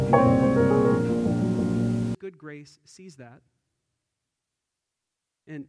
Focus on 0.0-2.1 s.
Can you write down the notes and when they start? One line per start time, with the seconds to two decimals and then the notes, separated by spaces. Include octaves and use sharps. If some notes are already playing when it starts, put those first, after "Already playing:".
Already playing: C2 C#3 A#4
0.09 A#2 C#5
0.18 C4 C5
0.26 C2
0.42 G#3 C5
0.56 C2 A#4
0.70 G#4
0.76 A#2
0.84 A#4
0.92 A#1
1.08 A#2
1.25 A#1
1.41 F#3
1.58 A#1
1.75 A#2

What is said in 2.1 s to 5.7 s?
good grace sees that and,